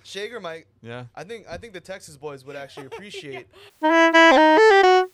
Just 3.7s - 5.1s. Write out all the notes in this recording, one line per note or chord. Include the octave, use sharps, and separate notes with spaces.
D#4
E4
E4
C4
D#4
A4
G4
F#4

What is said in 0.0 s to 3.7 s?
Schager might. Yeah. I think I think the Texas boys would actually appreciate